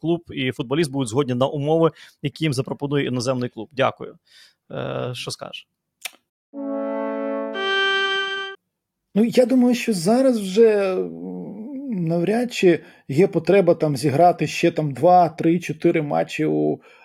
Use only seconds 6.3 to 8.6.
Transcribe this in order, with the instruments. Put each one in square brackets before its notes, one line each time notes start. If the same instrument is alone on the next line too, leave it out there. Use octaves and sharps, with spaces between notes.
[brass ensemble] A3 C#4
[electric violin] G4 G6